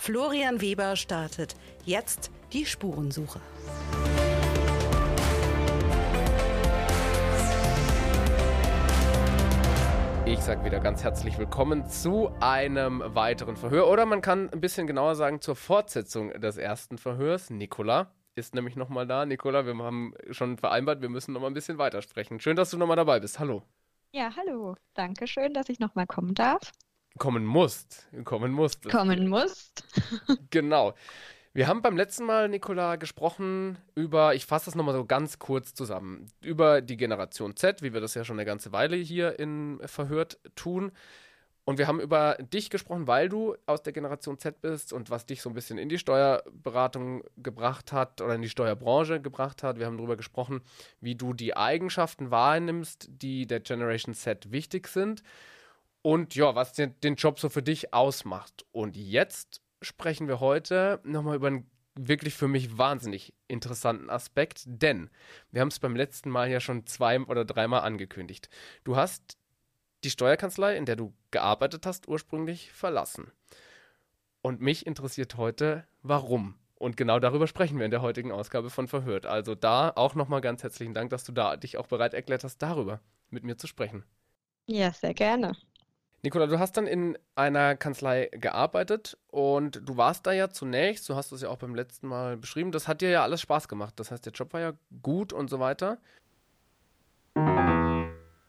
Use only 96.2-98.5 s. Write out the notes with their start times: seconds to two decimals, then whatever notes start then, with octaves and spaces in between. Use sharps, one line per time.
97.36 D#3
97.46 F#2
97.57 F2
97.67 E2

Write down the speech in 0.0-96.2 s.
Florian Weber startet jetzt die Spurensuche. Ich sage wieder ganz herzlich willkommen zu einem weiteren Verhör oder man kann ein bisschen genauer sagen zur Fortsetzung des ersten Verhörs. Nikola ist nämlich nochmal da. Nikola, wir haben schon vereinbart, wir müssen nochmal ein bisschen weitersprechen. Schön, dass du nochmal dabei bist. Hallo. Ja, hallo. Danke schön, dass ich nochmal kommen darf. Kommen musst. Kommen musst. Kommen musst. genau. Wir haben beim letzten Mal, Nikola, gesprochen über, ich fasse das nochmal so ganz kurz zusammen, über die Generation Z, wie wir das ja schon eine ganze Weile hier in Verhört tun. Und wir haben über dich gesprochen, weil du aus der Generation Z bist und was dich so ein bisschen in die Steuerberatung gebracht hat oder in die Steuerbranche gebracht hat. Wir haben darüber gesprochen, wie du die Eigenschaften wahrnimmst, die der Generation Z wichtig sind und ja, was den, den Job so für dich ausmacht. Und jetzt sprechen wir heute nochmal über einen wirklich für mich wahnsinnig interessanten Aspekt, denn wir haben es beim letzten Mal ja schon zwei oder dreimal angekündigt. Du hast die Steuerkanzlei, in der du gearbeitet hast, ursprünglich verlassen. Und mich interessiert heute, warum. Und genau darüber sprechen wir in der heutigen Ausgabe von Verhört. Also da auch nochmal ganz herzlichen Dank, dass du da dich auch bereit erklärt hast, darüber mit mir zu sprechen. Ja, sehr gerne. Nikola, du hast dann in einer Kanzlei gearbeitet und du warst da ja zunächst, du hast es ja auch beim letzten Mal beschrieben, das hat dir ja alles Spaß gemacht. Das heißt, der Job war ja gut und so weiter.